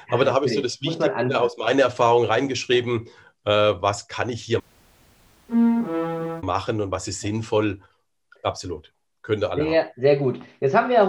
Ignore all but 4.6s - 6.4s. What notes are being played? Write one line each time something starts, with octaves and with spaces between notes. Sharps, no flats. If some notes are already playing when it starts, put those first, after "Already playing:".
A#3
E3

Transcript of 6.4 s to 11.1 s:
machen und was ist sinnvoll? Absolut. Könnte alle sehr, haben. sehr gut. Jetzt haben wir ja